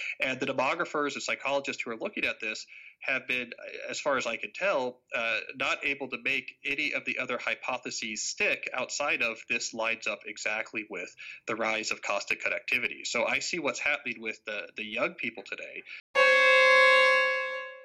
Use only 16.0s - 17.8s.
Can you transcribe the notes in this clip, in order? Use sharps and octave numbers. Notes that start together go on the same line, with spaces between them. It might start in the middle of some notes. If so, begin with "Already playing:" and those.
C5 C#5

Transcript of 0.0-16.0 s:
And the demographers and psychologists who are looking at this have been, as far as I can tell, uh, not able to make any of the other hypotheses stick outside of this lines up exactly with the rise of constant connectivity. So I see what's happening with the, the young people today